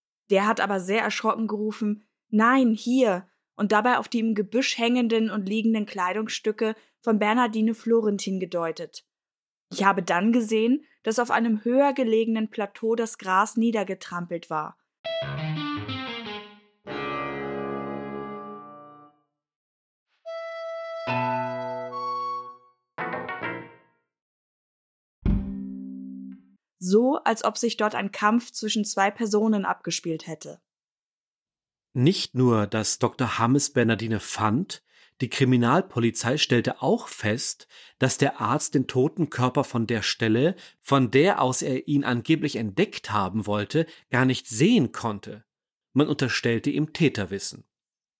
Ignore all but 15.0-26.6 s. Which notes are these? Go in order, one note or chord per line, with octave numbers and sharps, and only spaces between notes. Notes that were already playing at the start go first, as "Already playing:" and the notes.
E5
C#2
D#3
D4
G#2
C4
A#3
G#3
C#2 A#2 D3 G#3 G#4
E5
B2 B4 A5
C#6
E3 F3 A3 B3 F#4
F2 B2 C4
F#4 A#4
A#1 E4 A#4 C5
G3 C4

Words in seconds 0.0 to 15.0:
Der hat aber sehr erschrocken gerufen, nein, hier, und dabei auf die im Gebüsch hängenden und liegenden Kleidungsstücke von Bernardine Florentin gedeutet. Ich habe dann gesehen, dass auf einem höher gelegenen Plateau das Gras niedergetrampelt war